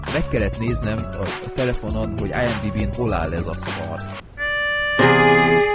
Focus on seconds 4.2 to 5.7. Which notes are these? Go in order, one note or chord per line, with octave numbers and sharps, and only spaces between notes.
D5
E2 G#2 C3 G#4